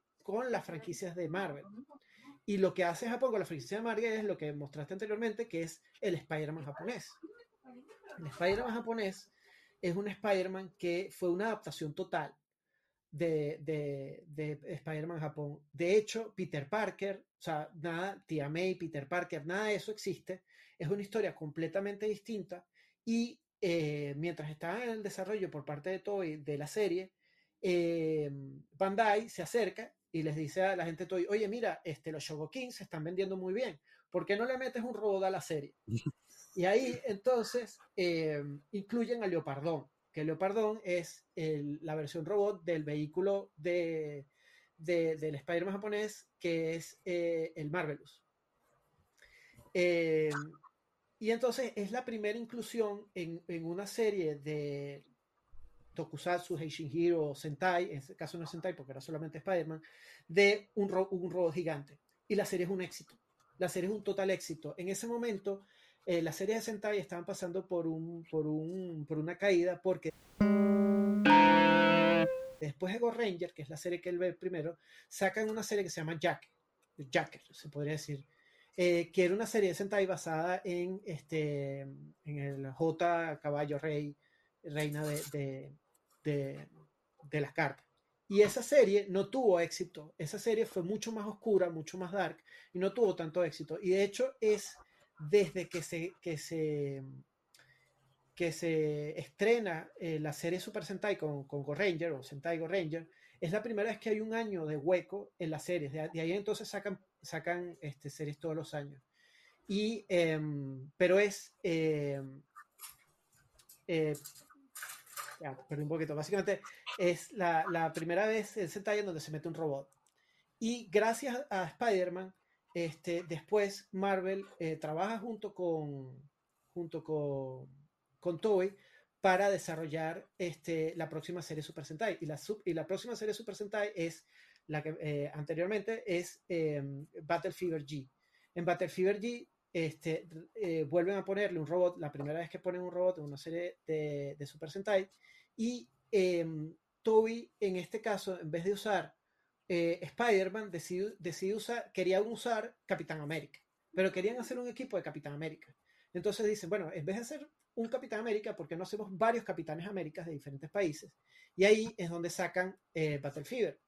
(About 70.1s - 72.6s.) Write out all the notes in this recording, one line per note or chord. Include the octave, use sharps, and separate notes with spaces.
G3 G#3
E3 D4 C5 A#5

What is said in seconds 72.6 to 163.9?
después de Go Ranger, que es la serie que él ve primero, sacan una serie que se llama Jack, Jacker, se podría decir, eh, que era una serie de Sentai basada en, este, en el J Caballo Rey, reina de, de, de, de las cartas. Y esa serie no tuvo éxito. Esa serie fue mucho más oscura, mucho más dark y no tuvo tanto éxito. Y de hecho es desde que se, que se, que se estrena eh, la serie Super Sentai con, con Go Ranger o Sentai Go Ranger, es la primera vez que hay un año de hueco en las series. De, de ahí entonces sacan, sacan este, series todos los años. Y, em, pero es... em, eh, perdí un poquito. Básicamente es la, la primera vez en Sentai en donde se mete un robot. Y gracias a Spider-Man, este, después Marvel eh, trabaja junto con, junto con, con Toei para desarrollar este, la próxima serie Super Sentai. Y la, sub- y la próxima serie Super Sentai es la que eh, anteriormente es eh, Battle Fever G. En Battle Fever G este, eh, vuelven a ponerle un robot, la primera vez que ponen un robot en una serie de, Super Sentai, y eh, Toei en este caso, en vez de usar eh, Spider-Man, decide, decide usar, querían usar Capitán América, pero querían hacer un equipo de Capitán América. Entonces dicen, bueno, en vez de hacer un Capitán América, ¿por qué no hacemos varios Capitanes Américas de diferentes países? Y ahí es donde sacan eh, Battle Fever.